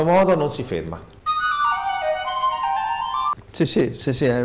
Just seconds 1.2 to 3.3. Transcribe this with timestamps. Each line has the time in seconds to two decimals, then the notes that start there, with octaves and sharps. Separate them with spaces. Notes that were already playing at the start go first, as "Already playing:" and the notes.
1.26 D#6
1.39 F#6
1.51 D6
1.64 A#5
1.71 F#5
1.76 G5
1.88 F#5
2.01 D#5
2.13 F#5
2.25 C6
2.38 C6
2.51 A#5
2.63 G5
2.76 A5
2.89 A#5
3.01 C6
3.13 D6